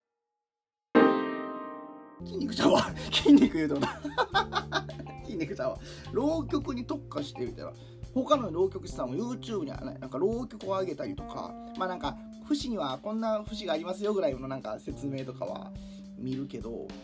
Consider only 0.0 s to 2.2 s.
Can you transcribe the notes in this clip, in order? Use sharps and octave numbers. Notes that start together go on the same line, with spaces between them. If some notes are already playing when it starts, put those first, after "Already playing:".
A3 C4 D#4 G4